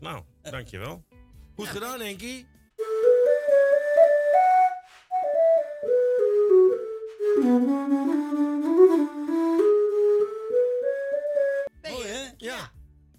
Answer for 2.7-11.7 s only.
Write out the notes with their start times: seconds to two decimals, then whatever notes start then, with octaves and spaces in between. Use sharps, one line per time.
2.79 A4
3.04 B4
3.26 D5
3.49 C#5
3.72 D5
3.97 E5
4.04 D5
4.34 F#5
5.11 F#5
5.24 D5
5.35 E5
5.58 D5
5.84 A4
5.88 B4
6.19 G#4
6.50 F#4
6.69 B4
6.73 A4
7.20 G#4
7.37 C#4
7.42 B3
7.61 B3
7.65 C#4
7.89 C#4
8.06 E4
8.13 D4
8.35 D4
8.61 D4
8.66 E4
8.77 F#4
8.88 E4
8.97 D4
9.28 E4
9.59 G#4
9.90 G#4
10.21 A4
10.51 B4
10.83 C#5
11.13 D5
11.27 D5
11.36 C#5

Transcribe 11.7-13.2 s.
Mooi, hè? Ja.